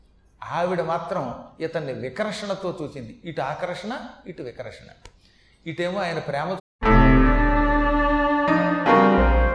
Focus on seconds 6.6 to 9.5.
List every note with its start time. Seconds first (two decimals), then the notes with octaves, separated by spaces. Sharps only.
6.83 D#1 A2 C3 A3
7.26 D4
8.48 F3 D#4
8.86 C#3 G3 C4 F#4 A#4
9.18 A#1 C5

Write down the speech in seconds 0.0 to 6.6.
ఆవిడ మాత్రం ఇతన్ని వికర్షణతో చూసింది. ఇటు ఆకర్షణ ఇటు వికర్షణ. ఇటేమో ఆయన ప్రేమ